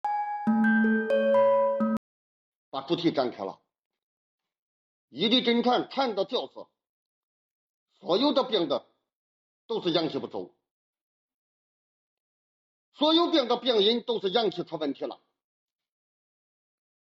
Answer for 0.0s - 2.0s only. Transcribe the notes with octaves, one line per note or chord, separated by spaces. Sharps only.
G#5
A3
G6
A4
C#5
B5
A3